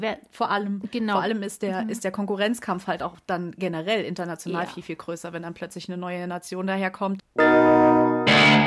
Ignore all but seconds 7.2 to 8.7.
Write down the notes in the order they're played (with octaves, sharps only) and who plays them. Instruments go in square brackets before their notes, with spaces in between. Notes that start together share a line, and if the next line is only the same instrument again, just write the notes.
[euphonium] B2 [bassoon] D#4 [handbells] A#4 A6
[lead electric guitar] D2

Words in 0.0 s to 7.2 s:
Werden, vor allem, genau. vor allem ist der, mhm. ist der Konkurrenzkampf halt auch dann generell international ja. viel, viel größer, wenn dann plötzlich eine neue Nation daherkommt.